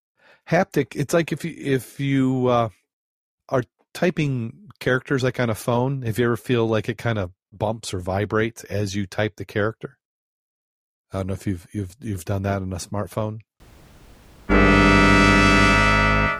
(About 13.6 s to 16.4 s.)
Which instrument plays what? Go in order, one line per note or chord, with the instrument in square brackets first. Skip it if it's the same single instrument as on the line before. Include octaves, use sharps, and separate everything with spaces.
[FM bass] G#1 [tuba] G2 [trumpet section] D4 D#4 E5